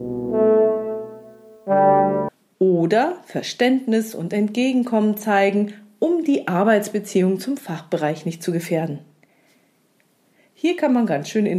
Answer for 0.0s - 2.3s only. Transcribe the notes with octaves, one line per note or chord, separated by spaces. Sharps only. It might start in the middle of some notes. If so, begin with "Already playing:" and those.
Already playing: C2 B2
A3
D2 D3 G3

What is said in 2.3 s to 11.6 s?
oder Verständnis und Entgegenkommen zeigen, um die Arbeitsbeziehung zum Fachbereich nicht zu gefährden. Hier kann man ganz schön in